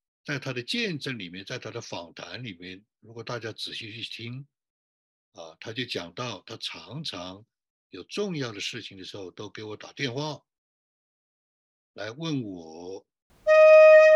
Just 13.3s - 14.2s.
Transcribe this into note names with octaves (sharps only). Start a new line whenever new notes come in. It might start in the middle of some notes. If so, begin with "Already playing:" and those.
D#5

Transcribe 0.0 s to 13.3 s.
在她的见证里面，在她的访谈里面，如果大家仔细去听，啊，她就讲到，她常常有重要的事情的时候，都给我打电话，来问我